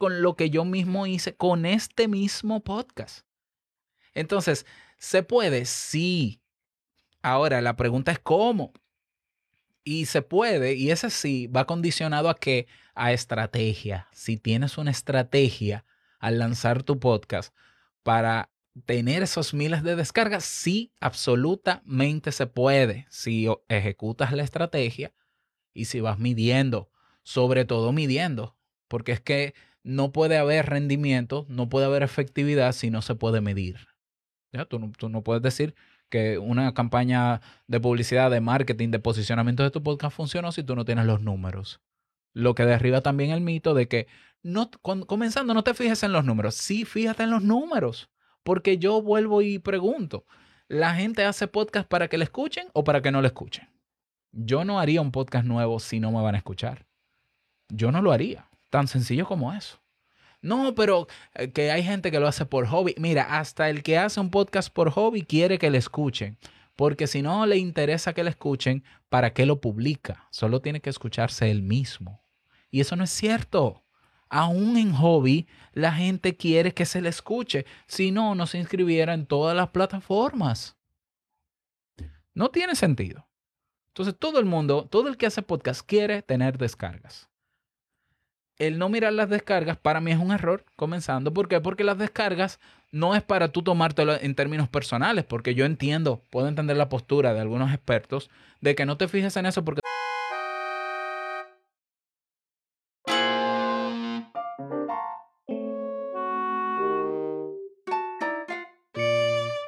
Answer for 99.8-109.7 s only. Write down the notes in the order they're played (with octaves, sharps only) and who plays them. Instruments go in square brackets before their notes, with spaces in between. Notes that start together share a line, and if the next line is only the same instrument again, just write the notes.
[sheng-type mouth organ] B4 G#5 C6
F#4 D#5 G5
[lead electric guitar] A#3 F4 [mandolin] E4 G#4 F#5 [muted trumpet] C5
[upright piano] F5 D6
C#3
C4 D4 G4 A#4
F5 F#5 A5 A#5 C6 C#6
[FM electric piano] A3 C4 [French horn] C#5
[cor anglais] F#4
[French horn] D#3 [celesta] G4
[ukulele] F#4 A5
D#4 E4 D5 A#5
F4 F5 F#5
[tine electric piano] A#2 C#7 [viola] D5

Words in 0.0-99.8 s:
con lo que yo mismo hice con este mismo podcast. Entonces, ¿se puede? Sí. Ahora, la pregunta es cómo. Y se puede, y ese sí va condicionado a qué? A estrategia. Si tienes una estrategia, al lanzar tu podcast para tener esos miles de descargas? Sí, absolutamente se puede si ejecutas la estrategia y si vas midiendo, sobre todo midiendo, porque es que no puede haber rendimiento, no puede haber efectividad si no se puede medir. ¿Ya? Tú, no, tú no puedes decir que una campaña de publicidad, de marketing, de posicionamiento de tu podcast funcionó si tú no tienes los números. Lo que derriba también el mito de que no, comenzando no te fijes en los números. Sí, fíjate en los números. Porque yo vuelvo y pregunto. la gente hace podcast para que le escuchen o para que no le escuchen. Yo no haría un podcast nuevo si no me van a escuchar. Yo no lo haría. Tan sencillo como eso. No, pero eh, que hay gente que lo hace por hobby. Mira, hasta el que hace un podcast por hobby quiere que le escuchen. Porque si no le interesa que le escuchen, ¿para qué lo publica? Solo tiene que escucharse él mismo. Y eso no es cierto. Aún en hobby, la gente quiere que se le escuche. Si no, no se inscribiera en todas las plataformas. No tiene sentido. Entonces, todo el mundo, todo el que hace podcast quiere tener descargas el no mirar las descargas para mí es un error, comenzando. ¿Por qué? Porque las descargas no es para tú tomártelo en términos personales, porque yo entiendo, puedo entender la postura de algunos expertos de que no te fijes en eso porque